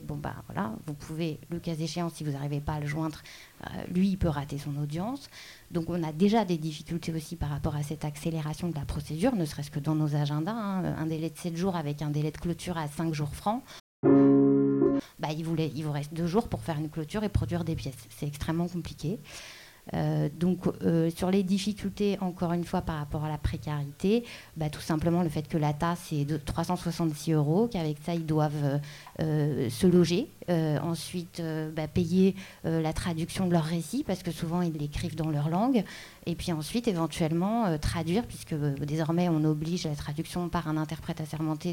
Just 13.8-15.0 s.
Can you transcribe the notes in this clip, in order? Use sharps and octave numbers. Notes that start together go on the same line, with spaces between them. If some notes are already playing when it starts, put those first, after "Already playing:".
C#3 G#3 C#4 F4 G#4
C#4 F4